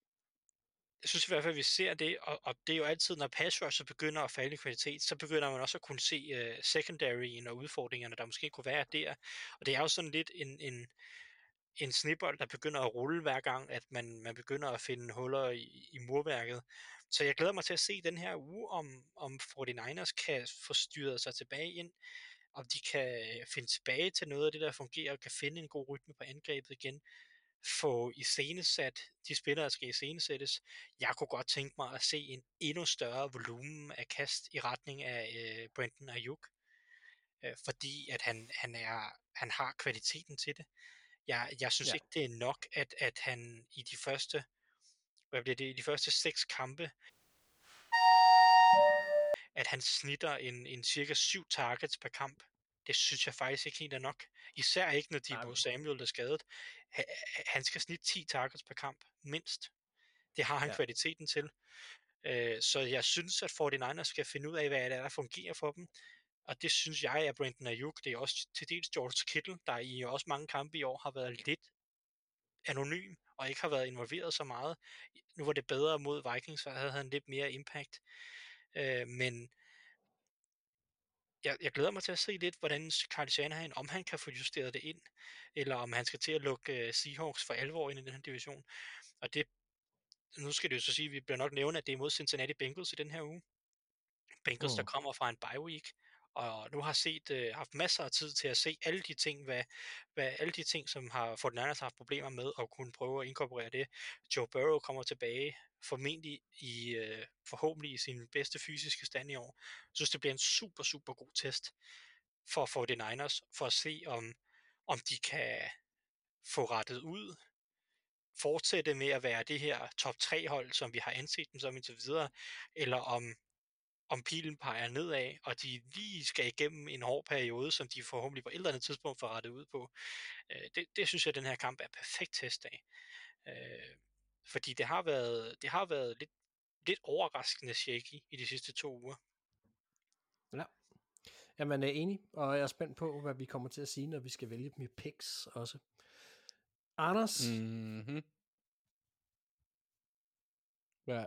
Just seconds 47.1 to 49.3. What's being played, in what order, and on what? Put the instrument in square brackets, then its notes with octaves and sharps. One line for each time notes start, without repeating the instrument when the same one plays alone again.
[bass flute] F#5 [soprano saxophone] A#5
[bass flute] D5